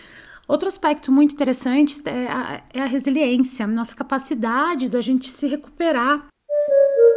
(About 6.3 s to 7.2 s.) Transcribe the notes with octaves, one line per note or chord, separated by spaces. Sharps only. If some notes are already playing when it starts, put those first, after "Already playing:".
D5
C#5
A#4